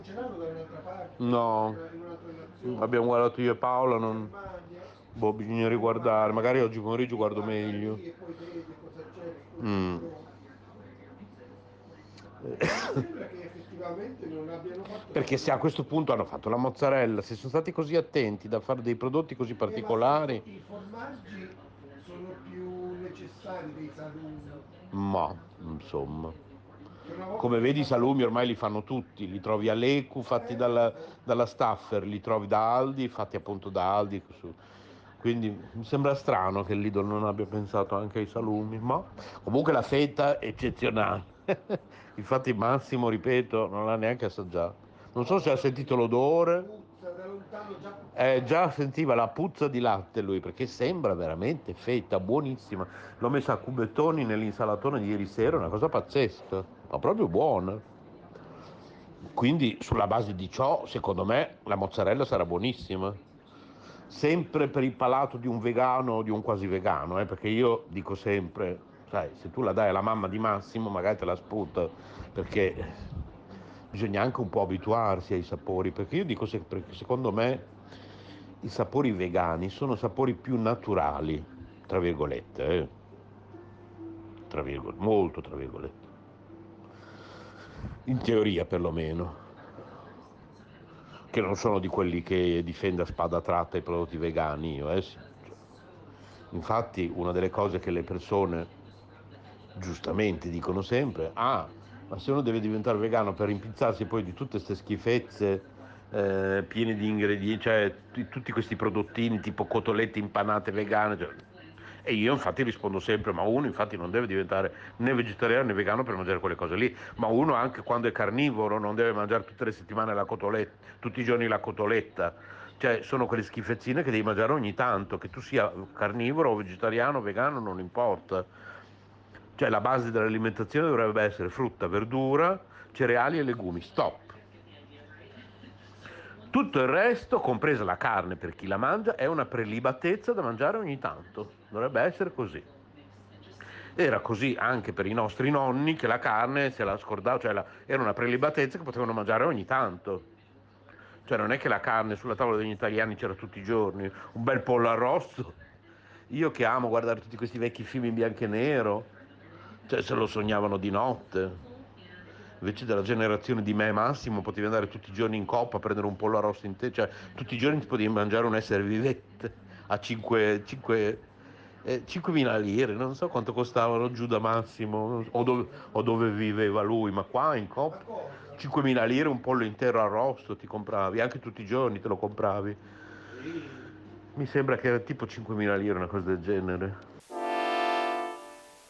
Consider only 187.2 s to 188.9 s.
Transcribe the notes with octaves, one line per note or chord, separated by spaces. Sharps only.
B3 D4 E4 F4 G4 A4